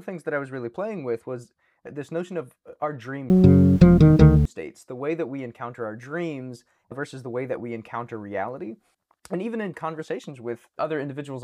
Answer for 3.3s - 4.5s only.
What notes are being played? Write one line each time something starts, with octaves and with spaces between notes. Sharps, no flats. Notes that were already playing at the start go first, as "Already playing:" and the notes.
Already playing: F#3
F#2 C#3
E1 F3
D#3
D2 D3 D#3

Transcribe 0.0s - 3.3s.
things that I was really playing with was this notion of our dream